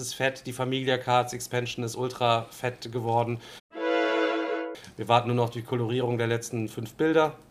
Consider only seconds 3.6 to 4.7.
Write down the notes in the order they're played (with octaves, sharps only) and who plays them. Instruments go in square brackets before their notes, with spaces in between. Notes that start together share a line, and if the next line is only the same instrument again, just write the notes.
[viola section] E4 A4 B4 C#5 F5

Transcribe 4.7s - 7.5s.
Wir warten nur noch auf die Kolorierung der letzten fünf Bilder.